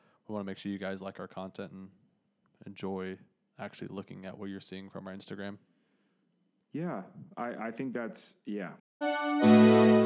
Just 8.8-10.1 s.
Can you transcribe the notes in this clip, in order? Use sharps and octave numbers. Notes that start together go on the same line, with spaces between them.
D4 F#5
A2 A3 F#4 B4 D#5 A#6